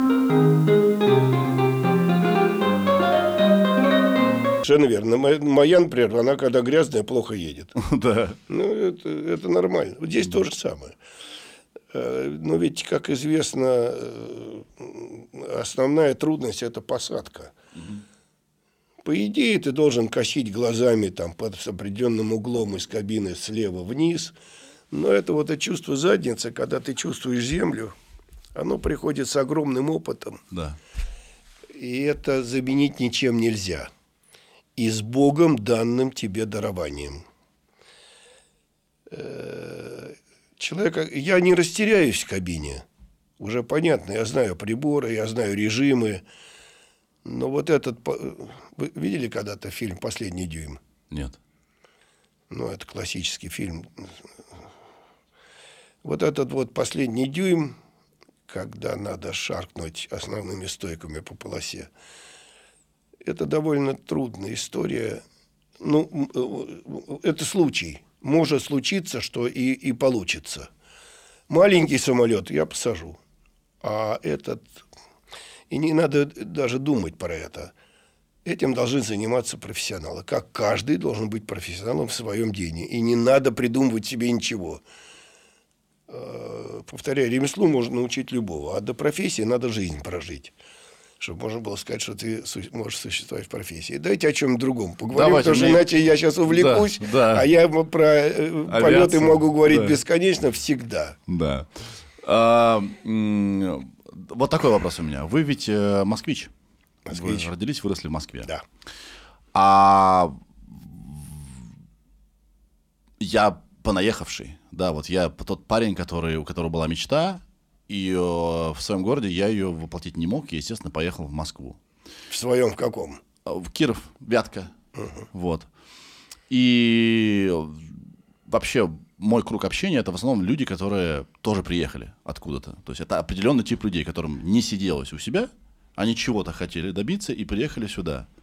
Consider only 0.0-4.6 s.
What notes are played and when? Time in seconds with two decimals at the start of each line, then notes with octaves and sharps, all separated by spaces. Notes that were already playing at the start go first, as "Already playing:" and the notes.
Already playing: C4
0.10 A#4
0.29 D#3 G#4
0.67 G#3 G#4
1.01 G#4
1.07 C3 G4
1.33 F4
1.45 C3
1.58 G4
1.83 F3 G4
2.09 F4
2.22 G#3 F4
2.35 G4
2.61 G2 C5
2.87 C#5
3.00 F4 F5
3.12 D#5
3.38 G3 D#5
3.65 C5
3.77 C4
3.84 C#5
3.91 D#5
4.16 A#2 C5
4.45 C#5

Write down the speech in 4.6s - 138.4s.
Совершенно верно. Моя, например, она когда грязная, плохо едет. Да. Ну, это, это нормально. Здесь то же самое. Э, Но ведь, как известно, э, основная трудность– это посадка. По идее, ты должен косить глазами там, под с определенным углом из кабины слева вниз. Но это вот это чувство задницы, когда ты чувствуешь землю, оно приходит с огромным опытом. Да. И это заменить ничем нельзя. И с Богом данным тебе дарованием. Э, Человека, я не растеряюсь в кабине. Уже понятно, я знаю приборы, я знаю режимы. Но вот этот... Вы видели когда-то фильм «Последний дюйм»? Нет. Ну, это классический фильм. Вот этот вот последний дюйм, когда надо шаркнуть основными стойками по полосе, это довольно трудная история. Ну, м, э, это случай. Может случиться, что и, и получится. Маленький самолет я посажу. А этот... И не надо даже думать про это. Этим должны заниматься профессионалы. Как каждый должен быть профессионалом в своем деле. И не надо придумывать себе ничего. Э, Повторяю, ремеслу можно научить любого, а до профессии надо жизнь прожить. Чтобы можно было сказать, что ты можешь существовать в профессии. Дайте о чем другом поговорим, Давайте, потому что мне- иначе я сейчас увлекусь, Да, да. а я про э, полеты Авиацию, могу говорить да. бесконечно всегда. Да. А, вот такой вопрос у меня. Вы ведь э, москвич. Москвич. Вы родились, выросли в Москве. Да. А я понаехавший, да, вот я тот парень, который, у которого была мечта, и э, в своем городе я ее воплотить не мог, и, естественно, поехал в Москву. В своем в каком? А, В Киров, Вятка, вот. И вообще мой круг общения это в основном люди, которые тоже приехали откуда-то. То есть это определенный тип людей, которым не сиделось у себя, они чего-то хотели добиться и приехали сюда.